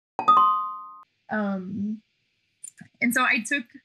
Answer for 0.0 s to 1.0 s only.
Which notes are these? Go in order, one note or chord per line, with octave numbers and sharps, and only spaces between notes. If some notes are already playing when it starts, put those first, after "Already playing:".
A5
D#6
C6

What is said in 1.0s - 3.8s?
Um, and so I took